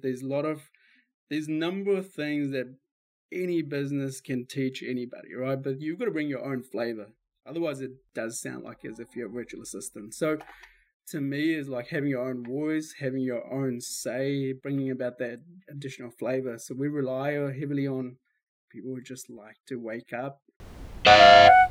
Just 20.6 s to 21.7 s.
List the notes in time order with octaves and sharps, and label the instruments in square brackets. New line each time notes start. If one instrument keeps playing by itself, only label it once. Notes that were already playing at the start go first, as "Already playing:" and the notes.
[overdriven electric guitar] C5 D#5 [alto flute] F#5
[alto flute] F5
[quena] F#5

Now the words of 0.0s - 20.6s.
There's a lot of there's number of things that any business can teach anybody, right? But you've got to bring your own flavor. Otherwise, it does sound like as if you're a virtual assistant. So, to me, is like having your own voice, having your own say, bringing about that additional flavor. So, we rely heavily on people who just like to wake up,